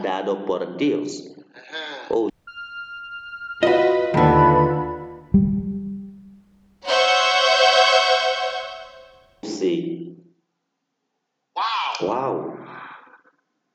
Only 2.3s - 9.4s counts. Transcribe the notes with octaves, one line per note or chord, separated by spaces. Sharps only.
F6
F4 F#4 B4 D#5
D#2 D3 D#3 A4 B4 B5
G3
C5 C#5 E5 F#5 C#6 G6